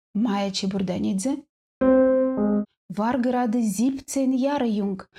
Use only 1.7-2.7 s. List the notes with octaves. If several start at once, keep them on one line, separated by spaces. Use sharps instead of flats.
C4
G#3